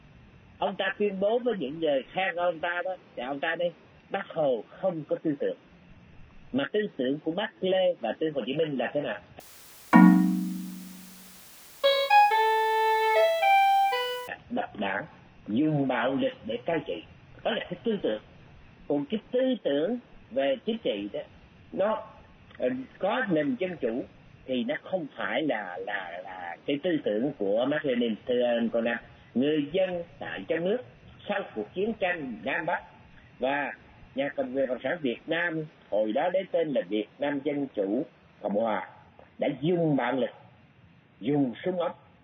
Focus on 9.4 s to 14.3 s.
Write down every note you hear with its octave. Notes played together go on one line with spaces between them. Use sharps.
F#3 G#3 A#3 C4 D#4
C#5
G#5
A4
E5
G5
B4